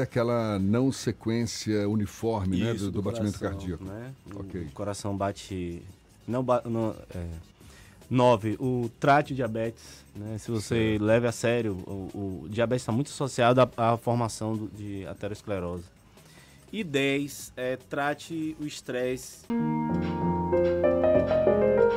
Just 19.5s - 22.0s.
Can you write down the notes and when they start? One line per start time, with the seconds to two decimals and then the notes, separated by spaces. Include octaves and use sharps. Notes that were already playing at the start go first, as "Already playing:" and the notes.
Already playing: A#3
19.59 D#3
19.89 F2
20.21 F2
20.52 F3 C5
20.84 C4 D5
21.04 D#5
21.15 F1 D5
21.31 D#5
21.47 G#3 D5
21.61 C5
21.78 A#4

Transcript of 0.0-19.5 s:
aquela não sequência uniforme né, isso, do, do batimento coração, cardíaco. Né? O Ok. coração bate. Não, não é. Nove, o trate diabetes. Né? Se você Certo. leve a sério, o, o diabetes está muito associado à, à formação do- de aterosclerose. E 10, é, trate o estresse